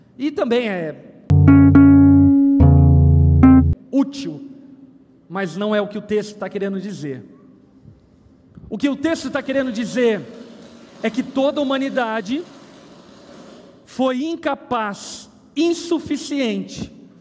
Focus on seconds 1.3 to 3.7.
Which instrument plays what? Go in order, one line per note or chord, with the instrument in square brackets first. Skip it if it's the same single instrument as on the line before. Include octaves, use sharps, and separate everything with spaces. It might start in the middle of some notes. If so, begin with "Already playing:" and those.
Already playing: [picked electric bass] F#2 D3
C#4
C#4
E2 C#3
C4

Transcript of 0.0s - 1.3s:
E também é